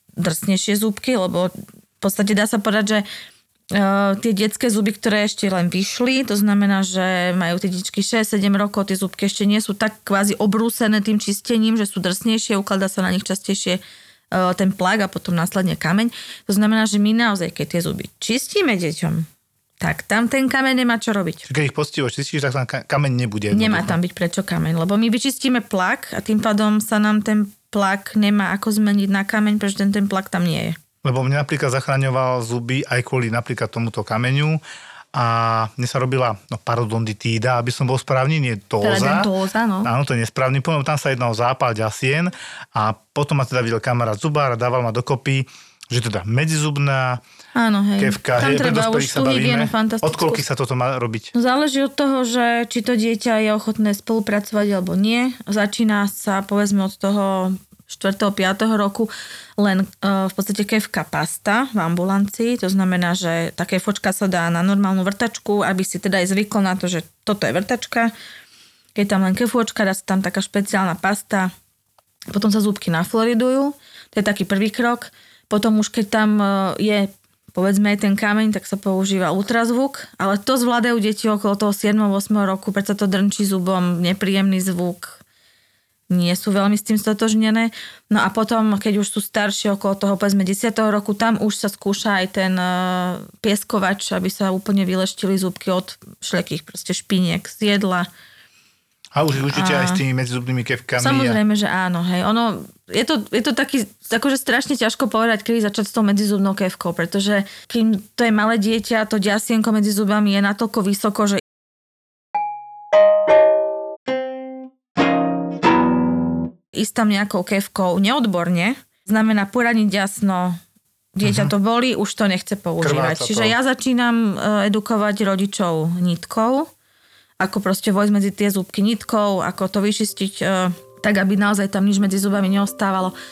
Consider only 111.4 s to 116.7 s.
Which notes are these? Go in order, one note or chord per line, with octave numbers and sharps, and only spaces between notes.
G#5
D#5 F5 G#5 A#5 C6 D#6
E4 G4 C#5 D#5 A5 D6
C4
F3 C#4 D#4 A#4 D#5 F5
E2 F#3 B3 E4 A#4 A#5